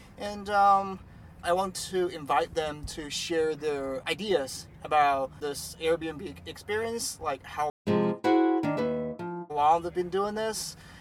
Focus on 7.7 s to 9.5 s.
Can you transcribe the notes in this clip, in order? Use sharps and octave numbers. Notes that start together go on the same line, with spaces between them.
C3 F3 G#3
E4 F#4 G#4 C5 F#5
D#3 D4
D#2 B4 E5
F3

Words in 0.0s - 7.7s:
And um, I want to invite them to share their ideas about this Airbnb experience, like how